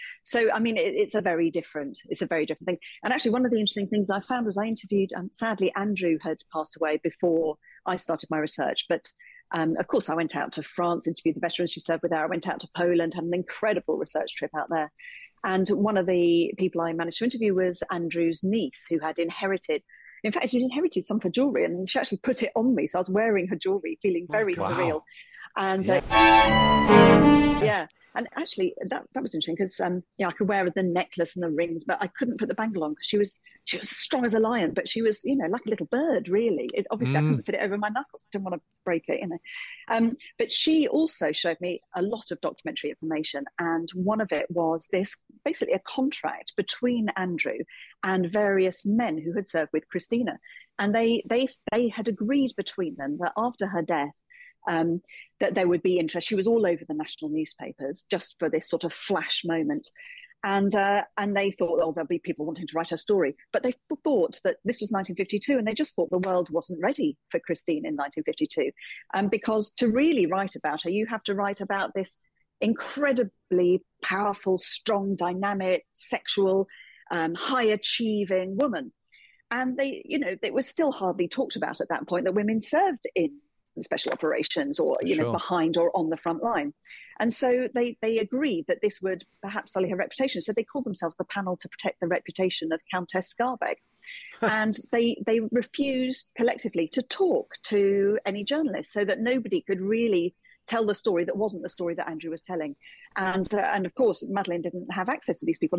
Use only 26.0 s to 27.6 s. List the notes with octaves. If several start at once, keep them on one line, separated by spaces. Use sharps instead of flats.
E4 C#5 G5 A5
D2 B5
C3 D#3 F3 G#3 A#3 C#4
D4